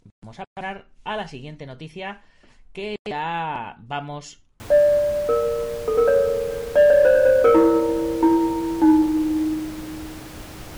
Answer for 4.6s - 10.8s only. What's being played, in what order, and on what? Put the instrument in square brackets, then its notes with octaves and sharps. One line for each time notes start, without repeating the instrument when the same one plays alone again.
[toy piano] D5
A#4
A4
A#4
C#5
D5
C#5
C5
C#5
C5
A#4
E4
E4
D#4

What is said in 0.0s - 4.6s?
vamos a parar a la siguiente noticia, que ya vamos